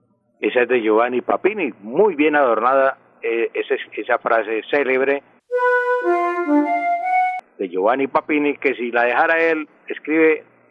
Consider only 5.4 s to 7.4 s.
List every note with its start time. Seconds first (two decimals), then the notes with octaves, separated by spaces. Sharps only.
5.50 B4
6.03 F4
6.45 D4
6.62 F5
7.01 F#5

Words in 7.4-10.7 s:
de Giovanni Papini, que si la dejara él, escribe,